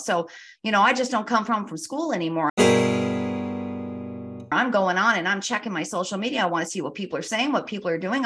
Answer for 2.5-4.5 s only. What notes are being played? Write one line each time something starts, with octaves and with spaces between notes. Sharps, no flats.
G2 B2 E4 G#4 A#4 C5